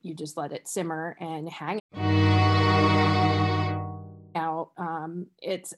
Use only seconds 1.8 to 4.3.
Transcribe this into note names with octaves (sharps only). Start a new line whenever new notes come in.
G2 D#3 F#4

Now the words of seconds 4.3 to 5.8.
out. Um, it's